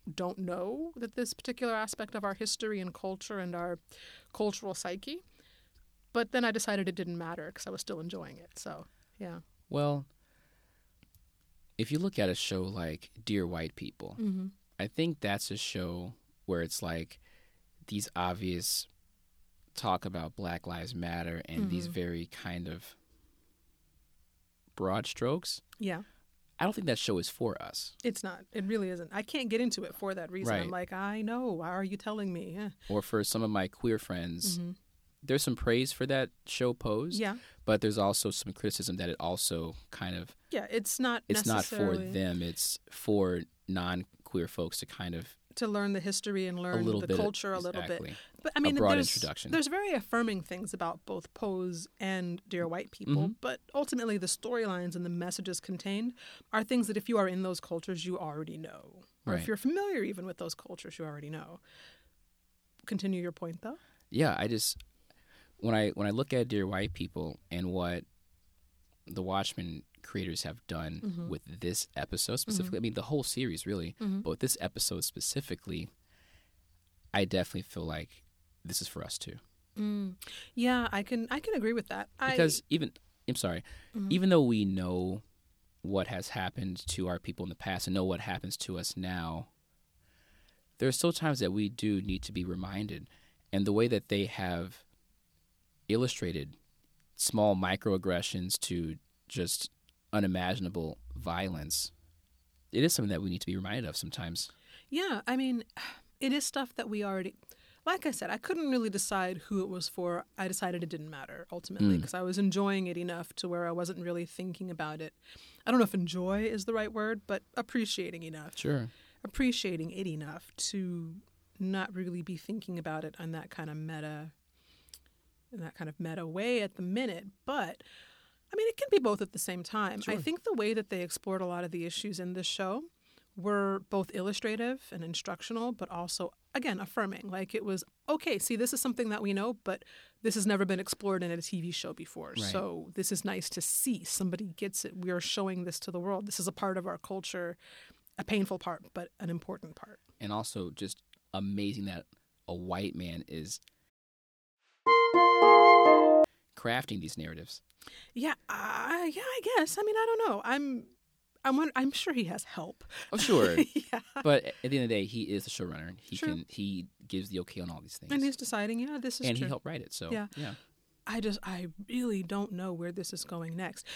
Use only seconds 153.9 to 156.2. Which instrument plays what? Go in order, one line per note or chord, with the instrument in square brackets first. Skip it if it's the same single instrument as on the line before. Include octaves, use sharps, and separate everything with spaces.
[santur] A#4 [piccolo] C6
[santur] F4 [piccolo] C6
[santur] A#3 G#4
D#4 A5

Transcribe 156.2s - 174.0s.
crafting these narratives. Yeah, uh, yeah, I guess. I mean, I don't know. I'm, I'm, I'm sure he has help. Oh, sure. yeah. But at the end of the day, he is the showrunner. He True. can he gives the okay on all these things, And he's deciding, yeah, this is and true. he helped write it. So Yeah. yeah, I just, I really don't know where this is going next.